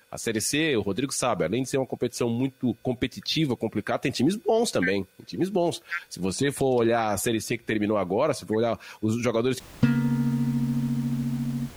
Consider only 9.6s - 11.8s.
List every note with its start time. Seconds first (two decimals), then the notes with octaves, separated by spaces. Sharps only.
9.82 C#3 A#3 B3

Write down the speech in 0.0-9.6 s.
A Série C, o Rodrigo sabe, além de ser uma competição muito competitiva, complicada, tem times bons também. Tem times bons. Se você for olhar a Série C que terminou agora, se for olhar os jogadores